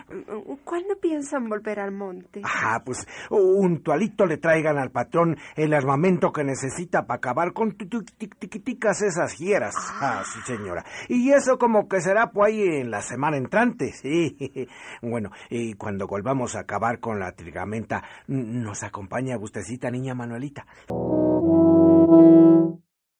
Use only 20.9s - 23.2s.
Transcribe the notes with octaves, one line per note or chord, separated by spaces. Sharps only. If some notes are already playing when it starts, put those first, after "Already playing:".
Already playing: E2 B2 F#3
D#4
F#2 E3 E4
F#2 E3 E4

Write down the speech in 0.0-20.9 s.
mm, ¿Cuándo piensan volver al monte? Ah, pues un tualito le traigan al patrón el armamento que necesita para acabar con tiquiticas esas fieras. Ah, sí, señora. Y eso como que será por ahí en la semana entrante, sí. Bueno, y cuando volvamos a acabar con la trigamenta, ¿nos acompaña gustecita, niña Manuelita?